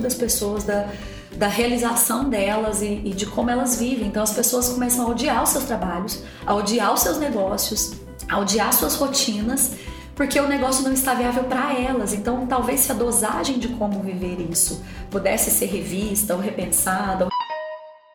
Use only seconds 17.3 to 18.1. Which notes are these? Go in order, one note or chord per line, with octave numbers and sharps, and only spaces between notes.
B5
A#5
D#5